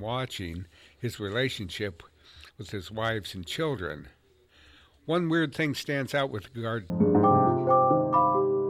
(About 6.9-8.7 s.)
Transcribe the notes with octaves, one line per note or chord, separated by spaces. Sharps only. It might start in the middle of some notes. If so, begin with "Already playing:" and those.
Already playing: F2 G#2
G2 G#4
G#2
C5 G5 D6
C3
F4
C5 G5 D6
D#3 C5
F5 B5 D6
G4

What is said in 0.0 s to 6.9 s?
watching his relationship with his wives and children. One weird thing stands out with regard